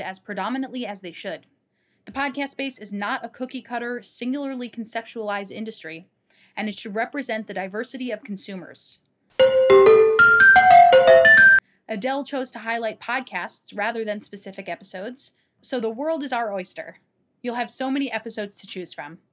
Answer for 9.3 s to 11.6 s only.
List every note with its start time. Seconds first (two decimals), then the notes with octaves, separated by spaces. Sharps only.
9.40 C5
9.70 G4
9.86 A4
10.19 F6
10.40 G6
10.56 F#5
10.70 F5
10.93 C5
11.07 E5
11.25 A6
11.37 G6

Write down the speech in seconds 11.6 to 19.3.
Adele chose to highlight podcasts rather than specific episodes, so the world is our oyster. You'll have so many episodes to choose from.